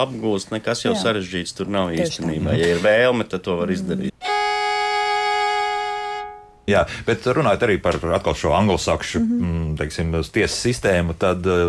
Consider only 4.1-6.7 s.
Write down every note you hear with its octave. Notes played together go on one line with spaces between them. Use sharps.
G#4 F#5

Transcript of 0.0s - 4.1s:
apgūst, nekas jau Jā. sarežģīts tur nav Tieši tā. īstenībā. Ja ir vēlme, tad to var izdarīt.